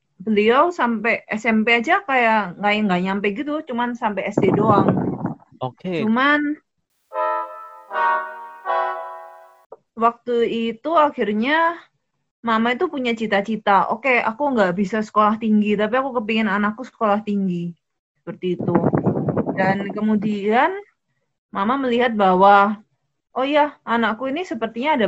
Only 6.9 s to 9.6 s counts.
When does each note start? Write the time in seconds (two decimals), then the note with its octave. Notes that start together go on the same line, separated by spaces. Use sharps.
7.13 E4 A4 C5 D#5
7.89 G3 A#3 D#4 F#4
8.65 C#4 F#4 B4 E5 G5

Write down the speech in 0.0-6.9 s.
beliau sampai SMP aja kayak nggak nggak nyampe gitu, cuman sampai SD doang. Oke. Okay. Cuman